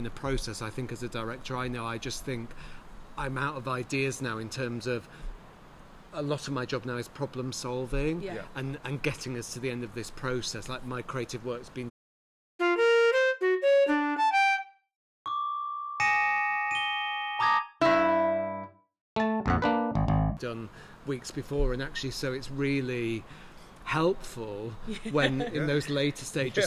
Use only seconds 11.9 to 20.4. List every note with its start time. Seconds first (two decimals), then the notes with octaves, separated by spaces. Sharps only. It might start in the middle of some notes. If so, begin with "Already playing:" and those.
12.60 F4
12.77 A#4
13.13 C5
13.41 F#4
13.62 C#5
13.88 D4
14.18 A5
14.32 G5
15.26 C#6 D6
16.00 G#5 D#6 A#6 C#7 D#7 E7
16.71 D#7 G7
17.39 A5 A#5 D6 D#6 G#6 A#6
17.81 G2 E4
19.16 A3 A5
19.46 A#1 F2 F#5
19.62 A#3 D4 B4
19.95 G#1
20.08 G#1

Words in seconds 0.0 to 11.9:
the process, I think, as a director, I know, I just think I'm out of ideas now in terms of a lot of my job now is problem solving Yeah. Yeah. and and getting us to the end of this process like my creative work's been